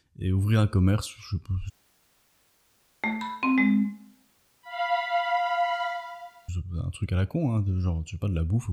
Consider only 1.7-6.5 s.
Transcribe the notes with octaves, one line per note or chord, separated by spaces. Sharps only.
A3
B5
C4
G#3
F5 B5